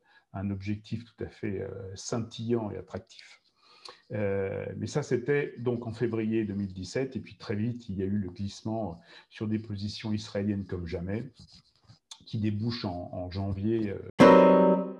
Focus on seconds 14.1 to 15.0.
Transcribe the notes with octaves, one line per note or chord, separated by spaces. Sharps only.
F#3 G3 C4 D#4 A#4 B4